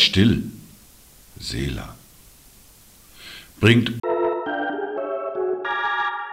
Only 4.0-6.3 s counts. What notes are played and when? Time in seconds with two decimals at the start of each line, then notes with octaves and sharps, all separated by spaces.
4.03 F4 A4 B4 E5 A#5
4.46 D4 F5 G5 G6
4.73 G4 G#4
4.98 C#5 E5
5.35 F#4 G#4
5.65 G#5 A#5 D6 F6 G#6 A#6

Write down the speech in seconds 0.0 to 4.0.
still. Selah. Bringt